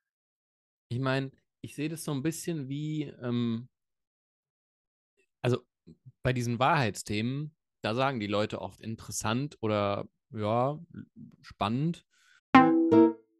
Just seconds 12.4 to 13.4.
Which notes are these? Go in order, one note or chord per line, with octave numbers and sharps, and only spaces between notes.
E3 C4
A#3 E4 A#4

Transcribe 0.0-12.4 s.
ich meine, ich sehe das so ein bisschen wie, ähm, also bei diesen Wahrheitsthemen, da sagen die Leute oft interessant oder ja, spannend.